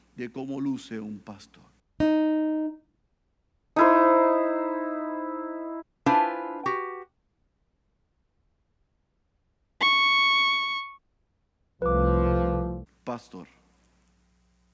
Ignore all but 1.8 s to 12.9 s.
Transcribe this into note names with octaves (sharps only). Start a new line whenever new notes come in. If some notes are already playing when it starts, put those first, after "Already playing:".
D#4
D#4 E4 C5
D4 E4 F4 B4 C5 G#5
F#4 G4
C#6
C2 F3 A3 B4 D6